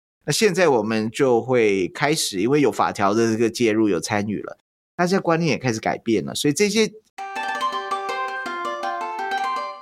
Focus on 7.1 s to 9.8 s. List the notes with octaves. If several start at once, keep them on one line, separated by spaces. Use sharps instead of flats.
G4
D5 A5
G5
A5
D5
C6
G4 C6
G4 D6
C5 C6
C5
F4 F5
D5
F4 G5
A4
G4
G5
G4
C6
D5